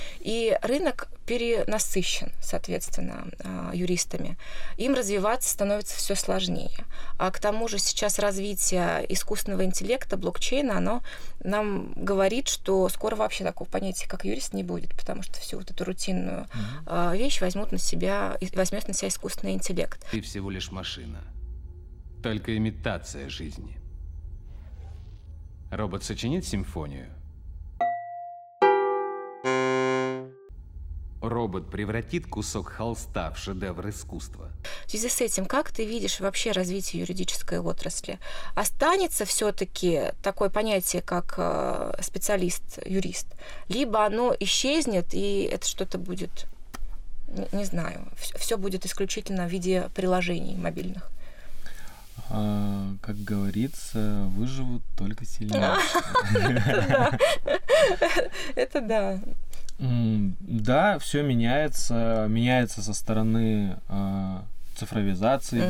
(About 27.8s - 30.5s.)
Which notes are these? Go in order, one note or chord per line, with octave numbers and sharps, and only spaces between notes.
F5
F4 G4 B4 G#5
C3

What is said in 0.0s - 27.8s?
И рынок рынок перенасыщен, соответственно, а, юристами. Им развиваться становится все сложнее. А к тому же сейчас развитие искусственного интеллекта, блокчейна, оно нам говорит, что скоро вообще такого понятия, как юрист, не будет, потому что всю вот эту рутинную mm-hmm. вещь возьмут на себя, возьмет на себя искусственный интеллект. Ты всего лишь машина, только имитация жизни. Робот сочинит симфонию,